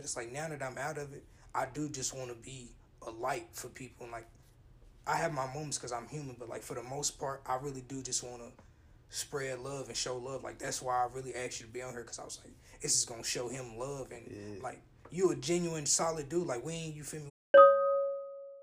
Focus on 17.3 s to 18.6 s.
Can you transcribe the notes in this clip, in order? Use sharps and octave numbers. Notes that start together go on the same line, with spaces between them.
C#5 D#6